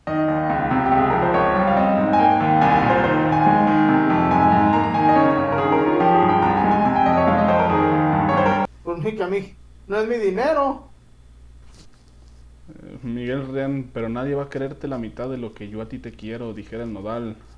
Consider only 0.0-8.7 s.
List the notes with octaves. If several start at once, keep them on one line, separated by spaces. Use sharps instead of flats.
D#3 D#5
D#2
C#2
C3
G4
C#2
G#4
F3 A#4
C5
C#2 C#5
G3
F5
C4 D#5
G#2
G#5
A#3 G5
D#2
C2 G#5
G#5
A#2
C5
D#3 C5
D#2
G#5
G#3
D#3
C3
F2
G#2 G#5
G#2
A#3 A#5
A#5
D#3 G#5
D#5
C#3 C#5
G1
A#4
D#3 G#4
A#4
C#4
F4
F3 G4
G#4
G2
G5
C2 A#5
G#5
G#3
G#5
C3 G#5
G5
F2 D#5
C#5
G#3 F5
D#5
F2 C5
A#4
D#3 G#4
D#2
G2
C#5
G3 C5
A#4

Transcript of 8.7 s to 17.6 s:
Por mí que a mí no es mi dinero. Miguel Ren, pero nadie va a quererte la mitad de lo que yo a ti te quiero, dijera el nodal.